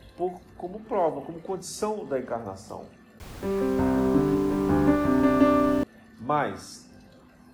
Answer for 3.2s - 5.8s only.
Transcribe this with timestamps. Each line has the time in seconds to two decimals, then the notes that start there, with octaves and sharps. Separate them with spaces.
3.43 G3
3.61 C4
3.78 C2
3.96 G3
4.14 D3
4.33 D3
4.51 G3
4.69 D2
4.87 D4
5.05 C3
5.23 D4
5.40 D4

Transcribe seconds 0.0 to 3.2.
por, como prova, como condição da encarnação.